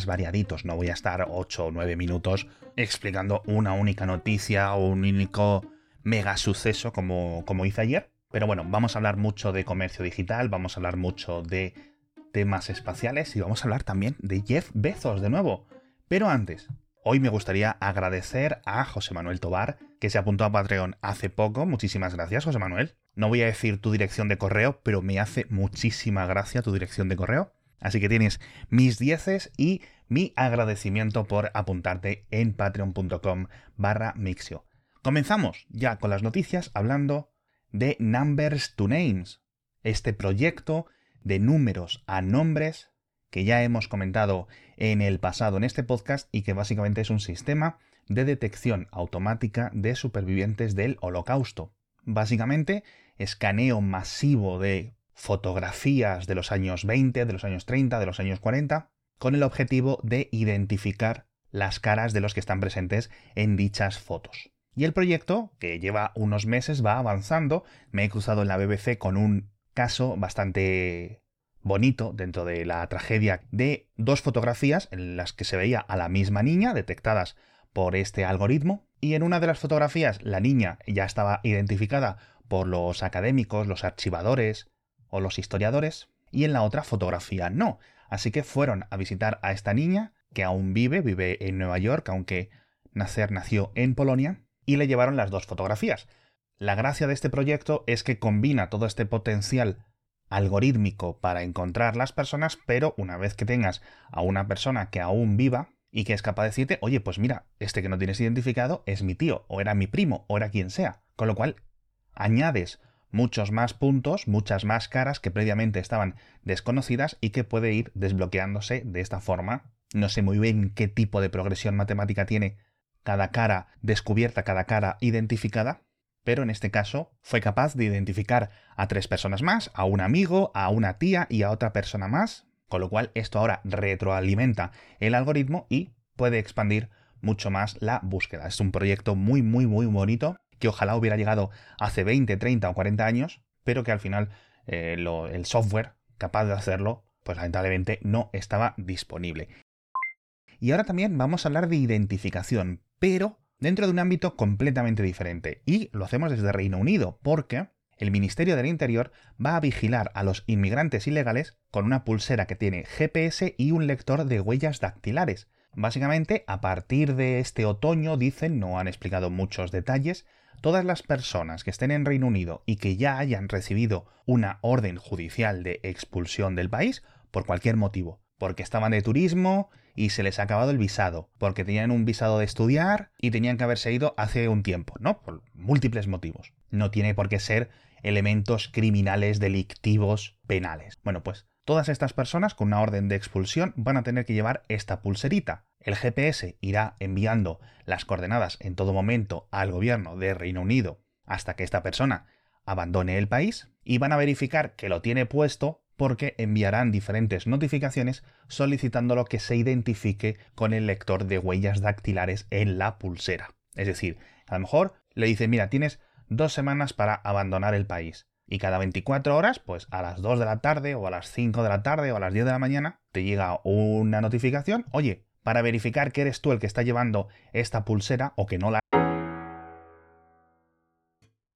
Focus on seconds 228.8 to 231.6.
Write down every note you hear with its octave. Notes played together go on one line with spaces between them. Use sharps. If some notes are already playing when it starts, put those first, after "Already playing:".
E2 E3 C#4 G#4 A#5